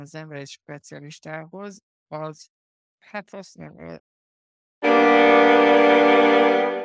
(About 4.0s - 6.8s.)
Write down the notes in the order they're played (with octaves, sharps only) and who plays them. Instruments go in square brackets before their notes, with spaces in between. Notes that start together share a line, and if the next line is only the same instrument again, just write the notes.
[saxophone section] G3 A#3 B3 D4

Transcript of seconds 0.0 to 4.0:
az ember egy specialistához, az Hát azt nem,